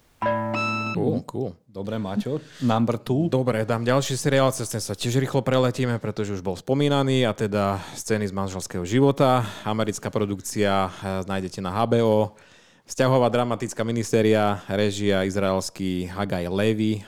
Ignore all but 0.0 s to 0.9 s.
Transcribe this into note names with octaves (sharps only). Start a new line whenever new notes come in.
A2 D5 B5
E6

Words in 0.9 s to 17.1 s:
Cool, cool. Dobre, Maťo, number two. Dobre, dám ďalší seriál, cez ten sa tiež rýchlo preletíme, pretože už bol spomínaný a teda scény z manželského života. Americká produkcia eh, nájdete na HBO. Vzťahová dramatická miniséria, režia izraelský Hagaj Levy.